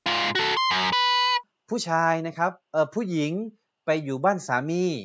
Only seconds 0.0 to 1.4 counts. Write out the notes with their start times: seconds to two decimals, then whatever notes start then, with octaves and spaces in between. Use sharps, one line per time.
0.06 G#2 F4
0.35 F#4 A4
0.57 C6
0.71 F#2
0.93 B4